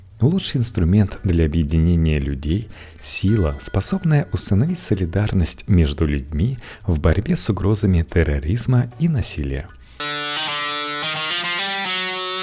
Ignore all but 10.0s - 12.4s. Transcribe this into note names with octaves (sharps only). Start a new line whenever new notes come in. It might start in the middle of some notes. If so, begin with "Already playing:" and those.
Already playing: D3
D#3
D3
D#3
D#3
F3
F3
G3
F#3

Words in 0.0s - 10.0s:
лучший инструмент для объединения людей, сила, способная установить солидарность между людьми в борьбе с угрозами терроризма и насилия.